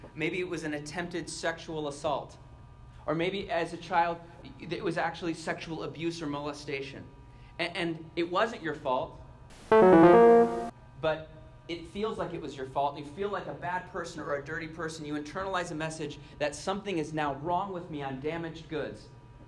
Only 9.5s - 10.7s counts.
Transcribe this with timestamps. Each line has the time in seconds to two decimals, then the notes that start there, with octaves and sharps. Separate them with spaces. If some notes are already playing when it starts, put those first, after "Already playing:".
9.72 A3
9.82 F#3
9.93 E3
10.03 F3
10.13 A#3